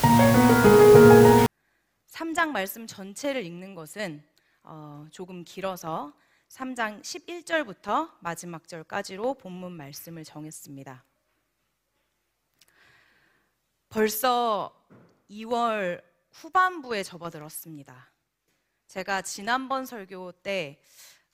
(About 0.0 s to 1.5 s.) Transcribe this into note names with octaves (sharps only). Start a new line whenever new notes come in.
A#2 A#5
C#5
B3 B4
A#4
G#3 G#4
G#4
A#2 A#4
G#5
B3 A#5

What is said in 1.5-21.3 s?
3장 말씀 전체를 읽는 것은 어, 조금 길어서 3장 11절부터 마지막 절까지로 본문 말씀을 정했습니다. 벌써 2월 후반부에 접어들었습니다. 제가 지난번 설교 때한